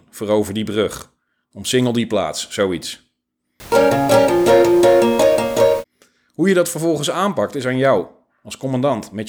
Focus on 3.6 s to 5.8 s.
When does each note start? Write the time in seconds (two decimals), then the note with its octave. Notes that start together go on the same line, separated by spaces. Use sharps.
3.72 G3 C#4 G4 A#4
3.91 C#3
4.09 G3 C#4 G4 A#4
4.28 F3
4.46 C4 F4 A#4 C#5
4.64 F3
4.83 C4 F4 A#4 C#5
5.02 A#3
5.19 D#4 A#4 C#5
5.38 A#3
5.57 D#4 A#4 C#5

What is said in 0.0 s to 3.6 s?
verover die brug, omsingel die plaats, zoiets.